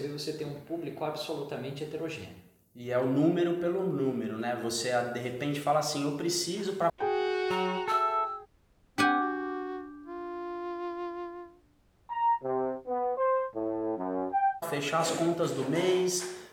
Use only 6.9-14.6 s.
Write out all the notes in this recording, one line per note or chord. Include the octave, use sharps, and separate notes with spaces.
F#4 G#4 G5
F#3 A#5
A4 E5 E6
C4 D4 G4 F#5 G#5 D6 G6
F#4
F4
A#5
C3
B3
C5
A2
F#2
G5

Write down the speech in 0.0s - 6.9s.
vê, você tem um público absolutamente heterogêneo. E é o número pelo número, né? Você de repente fala assim, eu preciso para